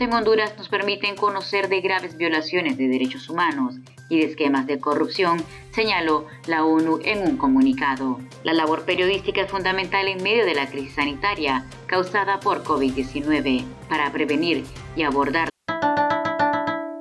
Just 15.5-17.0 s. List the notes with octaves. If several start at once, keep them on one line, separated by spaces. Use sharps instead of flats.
E4
D4
D4
E4
E4
D4
E4
E4